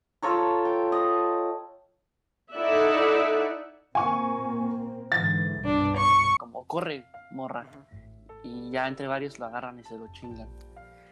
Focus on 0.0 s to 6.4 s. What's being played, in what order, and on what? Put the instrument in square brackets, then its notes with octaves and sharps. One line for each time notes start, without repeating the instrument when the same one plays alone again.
[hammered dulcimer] F4 A4 C#5 A#5
G5
D#5
[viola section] D#4 E4 A4 D5 E5 F#5
[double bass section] A#2 A#3 C4 [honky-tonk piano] G#5 C#6
[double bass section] G#2 D3 E3 [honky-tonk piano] A6
[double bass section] C2 G2 B2 [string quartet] D4
[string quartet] C#6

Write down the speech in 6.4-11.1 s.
como, corre, morra. Y ya entre varios lo agarran y se lo chingan.